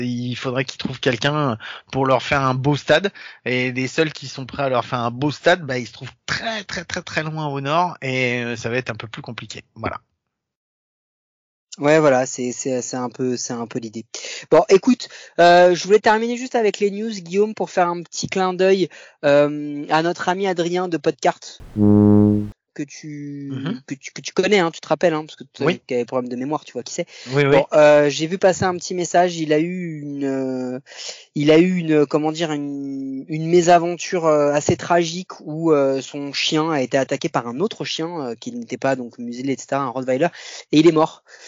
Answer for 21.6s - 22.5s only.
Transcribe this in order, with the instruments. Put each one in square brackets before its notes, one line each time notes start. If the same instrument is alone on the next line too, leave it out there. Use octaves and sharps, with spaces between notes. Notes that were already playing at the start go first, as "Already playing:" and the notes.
[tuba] G#2